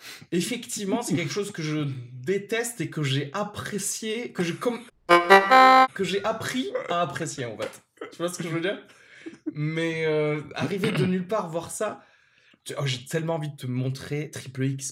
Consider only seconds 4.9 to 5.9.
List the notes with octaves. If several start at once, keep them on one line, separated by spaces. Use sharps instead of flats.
F3
G3
C4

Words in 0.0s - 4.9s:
effectivement, c'est quelque chose que je déteste et que j'ai apprécié, que j'ai comme...